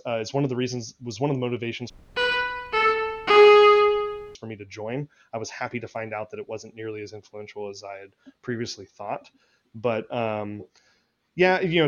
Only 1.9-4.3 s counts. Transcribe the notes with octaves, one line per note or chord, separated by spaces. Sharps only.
B4
A4
G#4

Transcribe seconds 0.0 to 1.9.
Uh, it's one of the reasons was one of the motivations